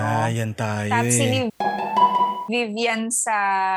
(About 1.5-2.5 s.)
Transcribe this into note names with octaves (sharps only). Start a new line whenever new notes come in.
G#5
A5
B5
B5